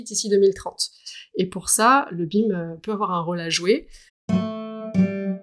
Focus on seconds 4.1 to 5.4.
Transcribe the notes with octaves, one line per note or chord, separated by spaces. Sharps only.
A3
G3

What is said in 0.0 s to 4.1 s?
d'ici 2030. Et pour ça, le BIM peut avoir un rôle à jouer.